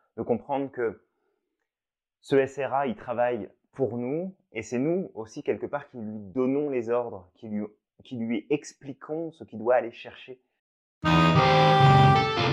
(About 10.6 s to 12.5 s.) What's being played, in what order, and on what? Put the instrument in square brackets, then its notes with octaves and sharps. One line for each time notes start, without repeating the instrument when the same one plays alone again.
[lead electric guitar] E2 [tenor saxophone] D#4
[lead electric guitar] D#3 C5 [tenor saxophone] G4
[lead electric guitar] C#2 F#2
A4
C2 F4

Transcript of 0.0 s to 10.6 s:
de comprendre que ce SRA, il travaille pour nous et c'est nous aussi quelque part qui lui donnons les ordres, qui lui, qui lui expliquons ce qu'il doit aller chercher,